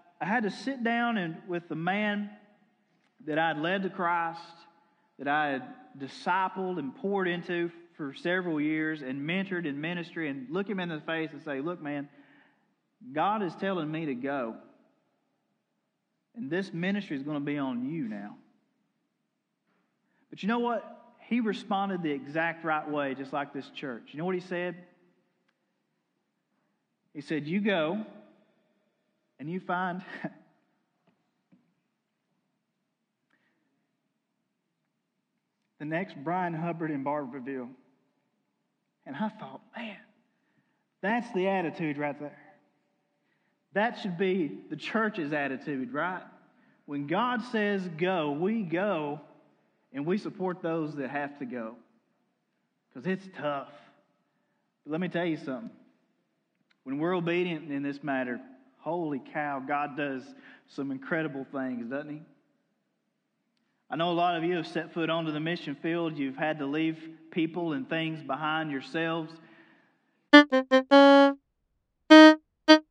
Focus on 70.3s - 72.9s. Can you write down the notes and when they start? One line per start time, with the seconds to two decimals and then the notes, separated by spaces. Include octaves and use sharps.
70.33 D4
70.52 C4
70.72 C4
70.92 C#4
72.11 D#4
72.69 D#4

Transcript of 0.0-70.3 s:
I had to sit down and with the man that I'd led to Christ, that I had discipled and poured into for several years and mentored in ministry and look him in the face and say, Look, man, God is telling me to go. And this ministry is going to be on you now. But you know what? He responded the exact right way, just like this church. You know what he said? He said, You go and you find the next Brian Hubbard in Barbourville. And I thought, man, that's the attitude right there. That should be the church's attitude, right? When God says go, we go and we support those that have to go because it's tough. But let me tell you something. When we're obedient in this matter, holy cow, God does some incredible things, doesn't He? I know a lot of you have set foot onto the mission field. You've had to leave people and things behind yourselves.